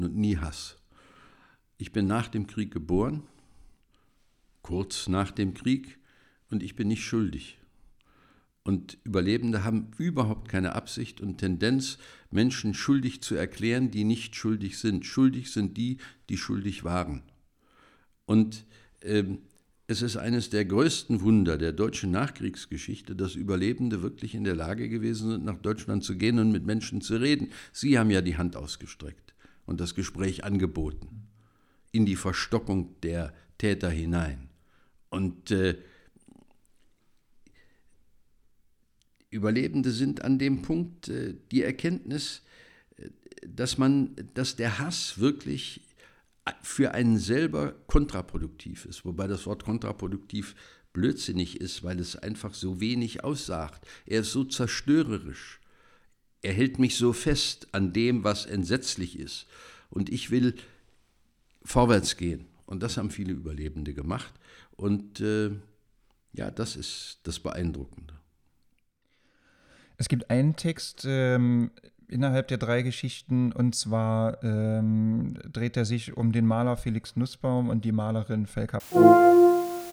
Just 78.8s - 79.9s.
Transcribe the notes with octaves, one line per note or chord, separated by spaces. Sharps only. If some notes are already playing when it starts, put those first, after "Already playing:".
A2 E3 F4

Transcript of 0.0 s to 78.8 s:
und nie Hass. Ich bin nach dem Krieg geboren, kurz nach dem Krieg, und ich bin nicht schuldig. Und Überlebende haben überhaupt keine Absicht und Tendenz, Menschen schuldig zu erklären, die nicht schuldig sind. Schuldig sind die, die schuldig waren. Und ähm, es ist eines der größten Wunder der deutschen Nachkriegsgeschichte, dass Überlebende wirklich in der Lage gewesen sind, nach Deutschland zu gehen und mit Menschen zu reden. Sie haben ja die Hand ausgestreckt und das Gespräch angeboten in die Verstockung der Täter hinein. Und äh, Überlebende sind an dem Punkt äh, die Erkenntnis, äh, dass man, dass der Hass wirklich für einen selber kontraproduktiv ist, wobei das Wort kontraproduktiv blödsinnig ist, weil es einfach so wenig aussagt. Er ist so zerstörerisch. Er hält mich so fest an dem, was entsetzlich ist. Und ich will vorwärts gehen. Und das haben viele Überlebende gemacht. Und äh, ja, das ist das Beeindruckende. Es gibt einen Text ähm, innerhalb der drei Geschichten und zwar ähm, dreht er sich um den Maler Felix Nussbaum und die Malerin Felka